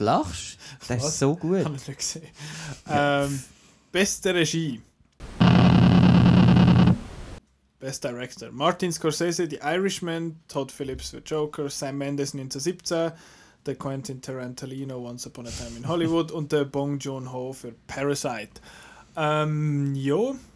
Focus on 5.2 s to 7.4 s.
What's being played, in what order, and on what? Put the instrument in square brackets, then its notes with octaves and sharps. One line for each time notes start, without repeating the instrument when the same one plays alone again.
[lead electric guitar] B1 F2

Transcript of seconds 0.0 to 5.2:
lachst du? Das Was? ist so gut. habe ich nicht gesehen. Ähm, beste Regie.